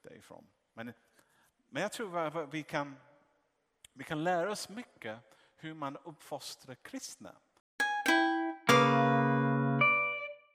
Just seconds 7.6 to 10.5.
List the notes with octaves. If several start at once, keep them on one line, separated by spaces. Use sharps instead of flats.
G#5
E4 G5
C#3 A#3 B4 F5 D6
D5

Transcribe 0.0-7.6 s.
det ifrån. Men men jag tror att vi kan, vi kan lära oss mycket hur man uppfostrar kristna